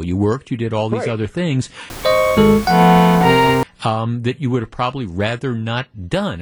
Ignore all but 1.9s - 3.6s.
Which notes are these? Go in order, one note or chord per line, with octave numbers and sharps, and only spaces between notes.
C5 D#5 C#6
G#1 G#3 A4
F3 A3 B3 F#5
C3 A#4 A#5